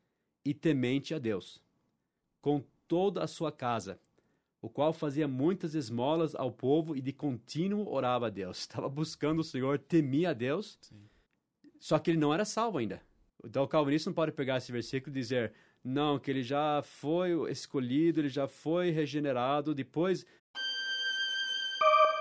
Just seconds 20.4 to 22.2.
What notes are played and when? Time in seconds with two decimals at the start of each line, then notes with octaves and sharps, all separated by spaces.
20.56 G6
21.81 D#5 D6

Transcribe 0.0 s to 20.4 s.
e temente a Deus, com toda a sua casa, o qual fazia muitas esmolas ao povo e de contínuo orava a Deus. Estava buscando o Senhor, temia a Deus, Sim. só que ele não era salvo ainda. Então o calvinista não pode pegar esse versículo e dizer, não, que ele já foi escolhido, ele já foi regenerado, depois